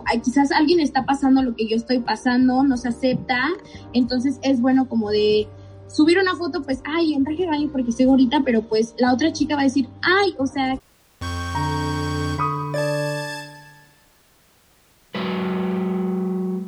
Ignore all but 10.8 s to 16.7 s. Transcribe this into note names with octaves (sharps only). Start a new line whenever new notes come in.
F2 C#6 G6
D3 A#5
D3 B5 C#6 D#6
D5 A5 G#6 A6
F#3 G#3 B4